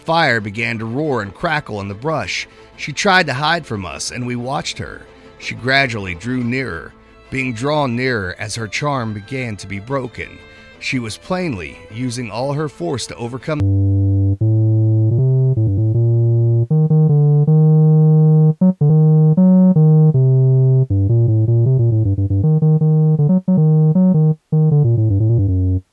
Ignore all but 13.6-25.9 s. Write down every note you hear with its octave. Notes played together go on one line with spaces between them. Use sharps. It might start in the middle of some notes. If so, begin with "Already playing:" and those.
Already playing: G2
A2
A#2
C3
A2
G2
A2
A#2
D#3
D#3
D3
D#3
F#3
D3
D#3
F#3
D#3
C3
G2
A#2
A2
A#2
C3
A#2
A2
G2
G2
G2
D#3
D#3
D#3
D3
F#3
F#3
D#3
F#3
D#3
D#3
D3
A#2
A2
G2
A2
A#2
G2
F#2